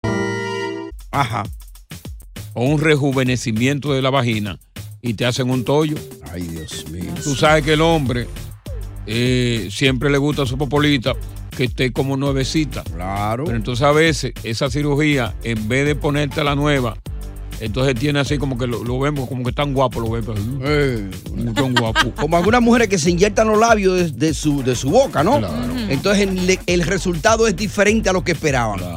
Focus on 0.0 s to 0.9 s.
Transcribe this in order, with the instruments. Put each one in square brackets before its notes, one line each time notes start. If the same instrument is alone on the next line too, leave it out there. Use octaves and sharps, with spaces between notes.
[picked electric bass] A2 G3 [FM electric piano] E4 G4 [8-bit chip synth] A#4 A#5 B5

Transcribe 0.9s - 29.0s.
Ajá. O un rejuvenecimiento de la vagina y te hacen un tollo. Ay, Dios mío. Tú sabes que el hombre eh, siempre le gusta su popolita que esté como nuevecita. Claro. Pero entonces a veces esa cirugía, en vez de ponerte la nueva, entonces tiene así como que lo, lo vemos como que tan guapo, lo vemos. Como tan guapo. Como algunas mujeres que se inyectan los labios de, de su, de su boca, ¿no? Entonces el, el resultado es diferente a lo que esperaban.